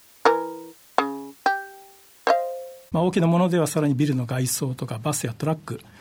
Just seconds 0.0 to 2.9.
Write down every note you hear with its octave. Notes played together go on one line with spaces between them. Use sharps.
E3 A#4
C#3
G4
C5 D#5 F5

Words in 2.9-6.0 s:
まあ、大きなものではさらにビルの外装とかバスやトラック、